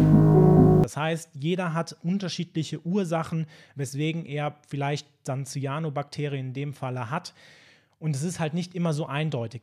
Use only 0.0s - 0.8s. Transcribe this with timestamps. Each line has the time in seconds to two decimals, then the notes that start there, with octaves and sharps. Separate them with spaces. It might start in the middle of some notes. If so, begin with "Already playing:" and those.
Already playing: G#1 D#3
0.12 G#2
0.34 F#3
0.56 G#1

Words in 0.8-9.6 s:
Das heißt, jeder hat unterschiedliche Ursachen, weswegen er vielleicht dann Cyanobakterien in dem Falle hat. Und es ist halt nicht immer so eindeutig.